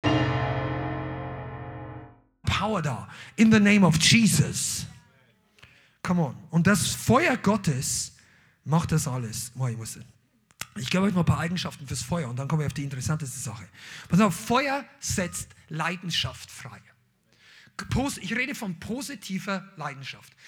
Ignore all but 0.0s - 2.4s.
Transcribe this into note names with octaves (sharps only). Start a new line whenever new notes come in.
F1 A#1 G#2 F7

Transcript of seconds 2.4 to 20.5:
Power da. In the name of Jesus. Come on. Und das Feuer Gottes macht das alles. Oh, ich muss ich gebe euch mal ein paar Eigenschaften fürs Feuer und dann kommen wir auf die interessanteste Sache. Pass auf, Feuer setzt Leidenschaft frei. Ich rede von positiver Leidenschaft.